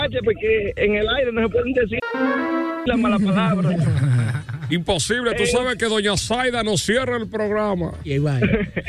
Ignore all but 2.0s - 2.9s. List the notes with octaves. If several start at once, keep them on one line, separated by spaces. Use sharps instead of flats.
A#4
C4
C#5
E4